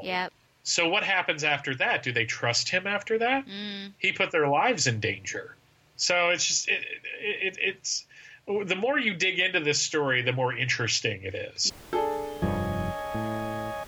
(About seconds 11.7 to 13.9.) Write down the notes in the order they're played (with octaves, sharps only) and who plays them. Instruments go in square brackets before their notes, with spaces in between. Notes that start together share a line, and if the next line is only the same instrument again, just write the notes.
[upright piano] D4 G#4 A4
[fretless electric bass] F1 G2 F3 [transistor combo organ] C#5 D#5 G#5
[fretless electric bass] A2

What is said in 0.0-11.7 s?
Yep. So what happens after that? Do they trust him after that? Mm. He put their lives in danger. So it's just it, it, it's the more you dig into this story, the more interesting it is.